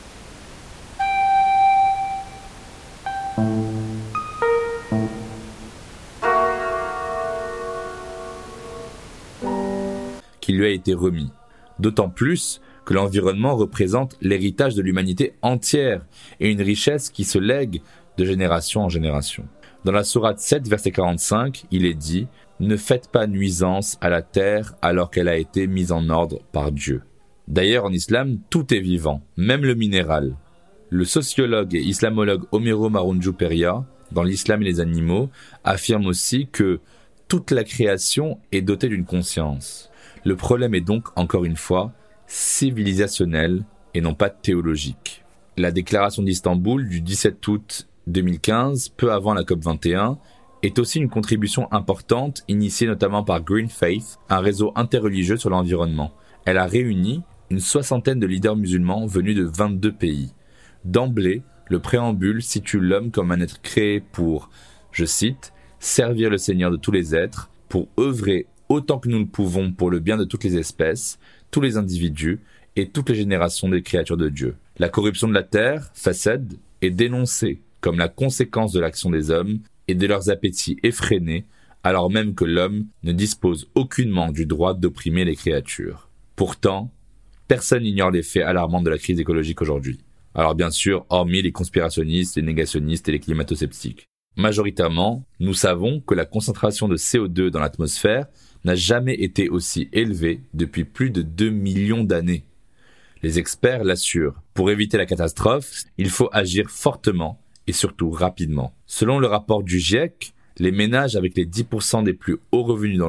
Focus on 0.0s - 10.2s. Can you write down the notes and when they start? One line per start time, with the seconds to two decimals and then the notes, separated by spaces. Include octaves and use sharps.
0.99 G5
3.06 G5
3.38 A2
4.15 D#6
4.42 A#4
4.92 A2
6.22 A3 A#3 F#4
9.42 G3 B3 G#5 A#5